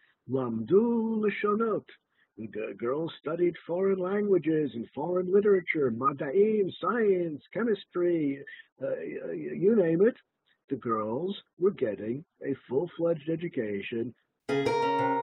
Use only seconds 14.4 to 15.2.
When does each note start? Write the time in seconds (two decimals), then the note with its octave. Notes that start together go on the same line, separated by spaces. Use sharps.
14.49 C#3 G#4
14.65 C#3 A#4
14.82 C#4
14.98 C3